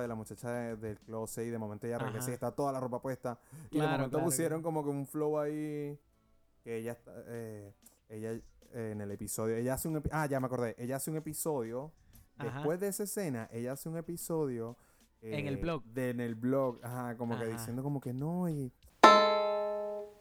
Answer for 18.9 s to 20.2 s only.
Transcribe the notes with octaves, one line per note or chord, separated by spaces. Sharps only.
G#3 A4